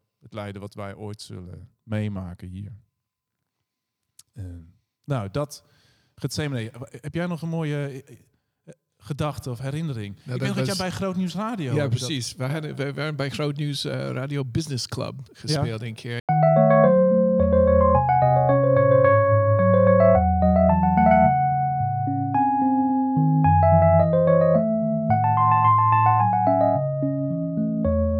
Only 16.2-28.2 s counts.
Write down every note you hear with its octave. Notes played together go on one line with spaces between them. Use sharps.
D#3 F#5
E5
A3 C#5
C#5
F#3 C5
A3
E2 C#5
C5
E2 C#5
C6
C3 G#5
F#5
C3 D#5
C#5
C#4 C#5
C5
A2 C#5
C5
G#2 C#5
G#2
F#3 C#5
C5
F#3 C#5
E5
E2 F#5
F#3 D#5
E5
E3 A5
F#5
A3 F#5
E5
F#5
C#3
C#3
A2
C#4
C4 G#5
C4
C4
D#3
F#2 G#5
E5
E3
E5
E3 D#5
C5
E3 C#5
D#5
A3 E5
D#3
A2 F#5
A5
A2 C6
A5
A2 C6
A5
A2 A5
F#5
F#3 G#5
F#5
C#4 E5
D#5
C#3
C#4
E3
A3
E2 C#5